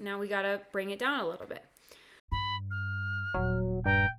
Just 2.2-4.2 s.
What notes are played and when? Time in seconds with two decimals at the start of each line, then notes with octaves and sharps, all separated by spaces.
2.32 G2 B5
2.71 F6
3.34 D#1 F#3
3.86 G2 G5 A#5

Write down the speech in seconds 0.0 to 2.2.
Now we got to bring it down a little bit.